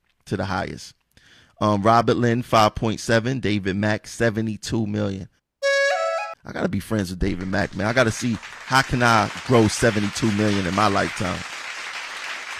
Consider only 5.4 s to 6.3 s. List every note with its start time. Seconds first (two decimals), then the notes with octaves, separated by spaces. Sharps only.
5.62 C#5
5.91 F#5
5.96 E5
6.18 G#5